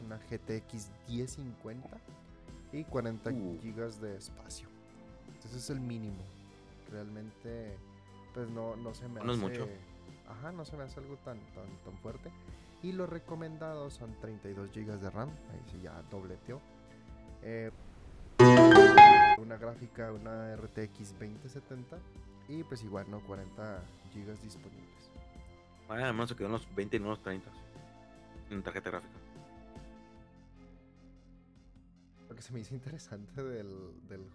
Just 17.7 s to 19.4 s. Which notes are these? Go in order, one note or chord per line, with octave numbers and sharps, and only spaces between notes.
B2
E4
G4 G6
G#5 C7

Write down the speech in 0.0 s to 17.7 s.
una GTX 1050 y 40 uh. GB de espacio. Entonces es el mínimo. Realmente, pues no, no se me no hace. Es mucho. Ajá, no se me hace algo tan, tan, tan fuerte. Y los recomendados son 32 GB de RAM, ahí sí ya dobleteó. Eh,